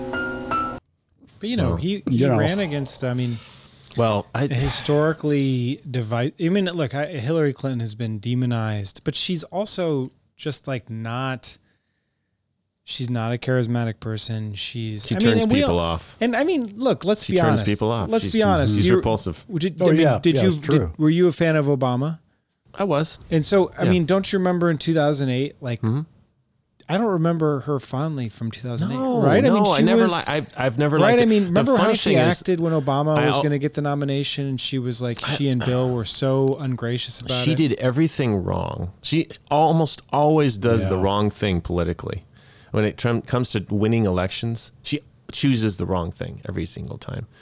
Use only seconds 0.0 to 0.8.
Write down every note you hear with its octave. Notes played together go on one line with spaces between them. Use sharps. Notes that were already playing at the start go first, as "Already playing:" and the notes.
Already playing: B1 C4
F6
E6